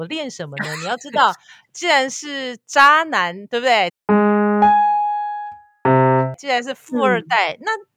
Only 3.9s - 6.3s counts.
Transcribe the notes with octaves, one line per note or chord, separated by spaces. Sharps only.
G#3
G#5
C3